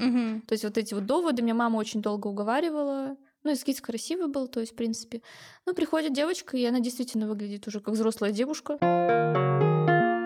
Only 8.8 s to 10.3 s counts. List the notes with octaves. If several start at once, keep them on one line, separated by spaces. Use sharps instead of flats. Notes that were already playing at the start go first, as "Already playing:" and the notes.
F3 F4
D#3 A#3
C#3 F#3
D#3 G#4
F4
A#3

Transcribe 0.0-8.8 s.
Мгм. То есть вот эти вот доводы меня мама очень долго уговаривала. Ну, эскиз красивый был, то есть, в принципе. Ну, приходит девочка, и она действительно выглядит уже как взрослая девушка.